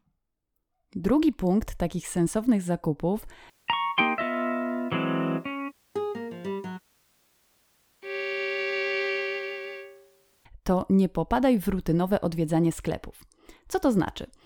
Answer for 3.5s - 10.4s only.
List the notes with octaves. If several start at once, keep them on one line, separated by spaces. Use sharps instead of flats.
A#5 C#6
A#3 D#4 G4 G5 C6
B3 F4 D#5 E5
E3 F#3 G#3 C4
C#4
G#4
A#3
F3
G3
F#3
G4 C#5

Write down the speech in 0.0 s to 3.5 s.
Drugi punkt takich sensownych zakupów